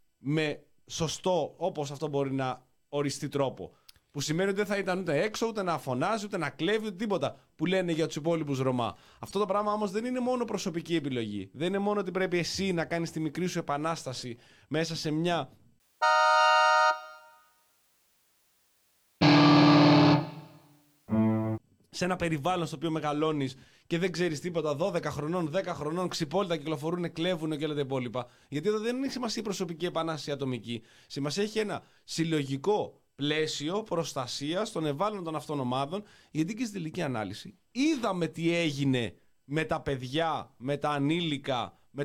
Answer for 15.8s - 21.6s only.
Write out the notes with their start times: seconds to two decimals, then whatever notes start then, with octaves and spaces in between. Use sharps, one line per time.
16.02 D#5 F#5 A#5 F6
19.22 D3 E3
21.10 A2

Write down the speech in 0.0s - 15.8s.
με σωστό, όπως αυτό μπορεί να οριστεί τρόπο. Που σημαίνει ότι δεν θα ήταν ούτε έξω, ούτε να φωνάζει, ούτε να κλέβει, ούτε τίποτα που λένε για τους υπόλοιπους Ρωμά. Αυτό το πράγμα όμως δεν είναι μόνο προσωπική επιλογή. Δεν είναι μόνο ότι πρέπει εσύ να κάνεις τη μικρή σου επανάσταση μέσα σε μια